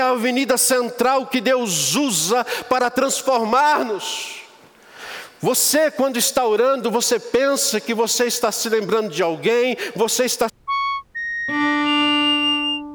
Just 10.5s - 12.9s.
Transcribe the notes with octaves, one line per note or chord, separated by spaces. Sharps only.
C#6
A#6
D4
F7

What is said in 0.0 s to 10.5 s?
a avenida central que Deus usa para transformar-nos. Você, quando está orando, você pensa que você está se lembrando de alguém, você está